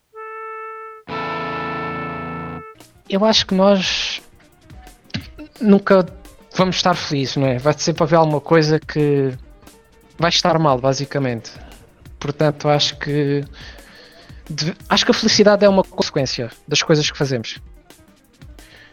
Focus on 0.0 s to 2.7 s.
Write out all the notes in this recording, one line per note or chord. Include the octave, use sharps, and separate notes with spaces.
A4
E2 C#3 E4 A4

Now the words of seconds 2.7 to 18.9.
eu acho que nós nunca vamos estar felizes, não é? Vai sempre haver alguma coisa que vai estar mal, basicamente. Portanto, acho que deve- acho que a felicidade é uma consequência das coisas que fazemos.